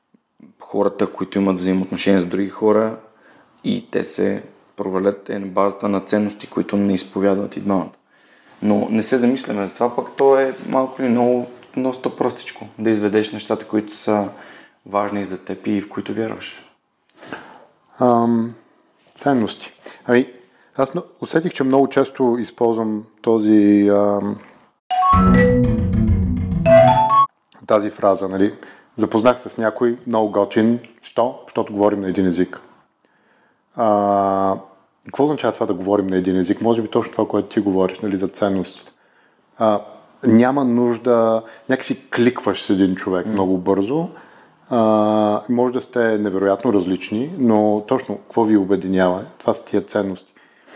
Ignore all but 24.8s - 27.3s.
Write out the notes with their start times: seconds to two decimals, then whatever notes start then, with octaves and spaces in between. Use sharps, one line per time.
24.91 F#5
25.02 C#6
25.13 F#2 E6
25.27 B2
25.34 A2 B4
25.49 B2
25.64 A2
25.78 F#2
25.93 A2
26.07 F#2
26.22 E2
26.37 F#2
26.51 E3
26.66 B2 E5
26.77 B2 F#5
26.88 C#3 A5
27.10 C#6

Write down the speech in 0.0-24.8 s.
хората, които имат взаимоотношения с други хора, и те се провалят е на базата на ценности, които не изповядват и двамата. Но не се замисляме за това, пък то е малко или много, доста простичко. Да изведеш нещата, които са важни за теб и в които вярваш. Ам, ценности. Ами, аз усетих, че много често използвам този, ам,